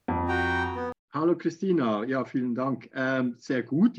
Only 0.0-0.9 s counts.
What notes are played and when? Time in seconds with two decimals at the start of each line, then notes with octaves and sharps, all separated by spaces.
0.08 F2
0.28 F#4 G5 A#5
0.76 B3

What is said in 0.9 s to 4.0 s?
Hallo Christina, ja, vielen Dank. Ähm, sehr gut.